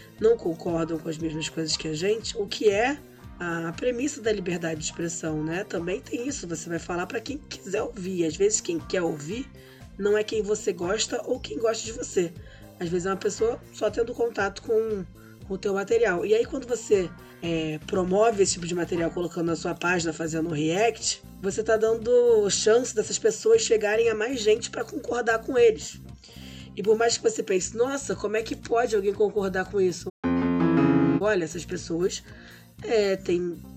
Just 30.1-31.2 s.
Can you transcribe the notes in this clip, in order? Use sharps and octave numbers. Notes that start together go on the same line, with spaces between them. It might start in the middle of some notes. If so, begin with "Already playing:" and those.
F2
F2
E3
C#3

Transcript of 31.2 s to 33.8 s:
Olha, essas pessoas é, tem